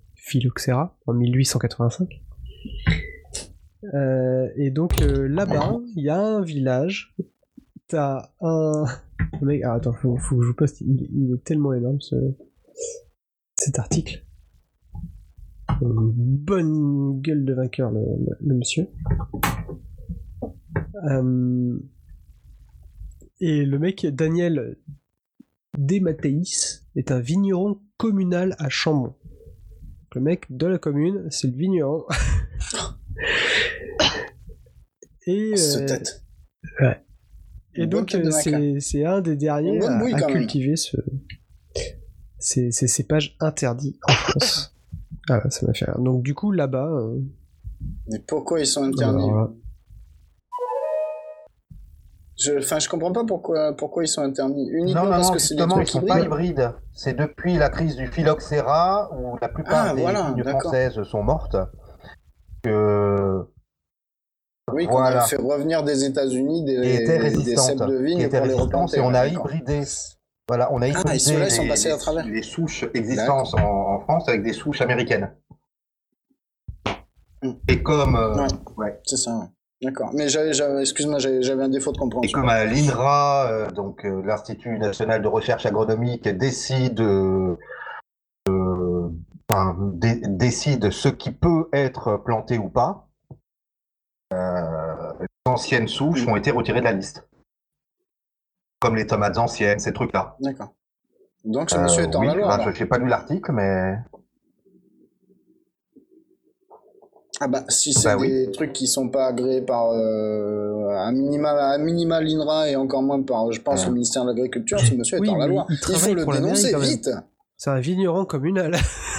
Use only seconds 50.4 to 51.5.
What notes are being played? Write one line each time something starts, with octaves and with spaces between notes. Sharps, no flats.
B5
B4
A5
C#5
D#5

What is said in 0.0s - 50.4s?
phylloxéra en 1885. Euh, et donc là-bas, il y a un village. T'as un mec. Ah, attends, faut, faut que je vous poste. Il, il est tellement énorme ce cet article. Une bonne gueule de vainqueur le, le- le monsieur. Euh, et le mec Daniel Desmathéis est un vigneron communal à Chambon. Le mec de la commune, c'est le vigneron. Et, tête. Et donc euh, c'est c'est un des derniers à, à cultiver ce, ces, ces cépages interdits en France. Ah, ça m'a fait rire. Donc du coup là-bas, euh, Mais pourquoi ils sont interdits alors là,